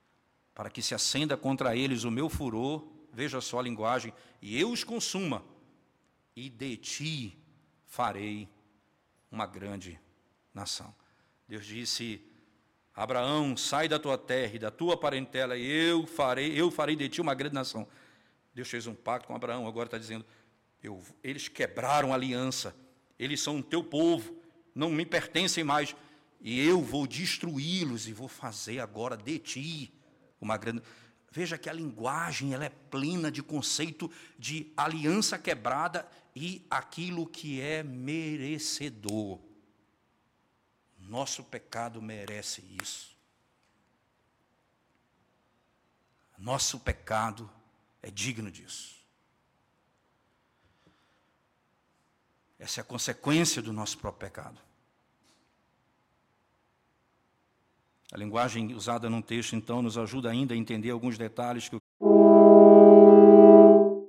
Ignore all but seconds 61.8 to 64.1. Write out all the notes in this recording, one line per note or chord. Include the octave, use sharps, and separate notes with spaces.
G#3 E4 G4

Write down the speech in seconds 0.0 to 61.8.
para que se acenda contra eles o meu furor, veja só a linguagem, e eu os consuma, e de ti farei uma grande nação. Deus disse: Abraão, sai da tua terra e da tua parentela, e eu farei, eu farei de ti uma grande nação. Deus fez um pacto com Abraão, agora está dizendo: eu, eles quebraram a aliança, eles são o teu povo, não me pertencem mais, e eu vou destruí-los e vou fazer agora de ti uma grande. Veja que a linguagem ela é plena de conceito de aliança quebrada e aquilo que é merecedor. Nosso pecado merece isso. Nosso pecado é digno disso. Essa é a consequência do nosso próprio pecado. A linguagem usada num texto, então, nos ajuda ainda a entender alguns detalhes que eu